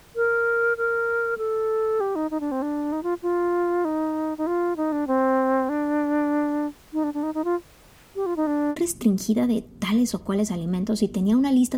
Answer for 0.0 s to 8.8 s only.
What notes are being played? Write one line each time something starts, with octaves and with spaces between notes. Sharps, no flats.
A#4
A#4
A4
G4
D#4
D#4
D4
C4
D4
D#4
F4
F4
D#4
D#4
F4
D#4
D4
C4
D4
D#4
D4
D4
D#4
D#4
F4
G4
F4
D#4
D4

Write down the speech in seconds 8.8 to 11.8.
restringida de tales o cuales alimentos y tenía una lista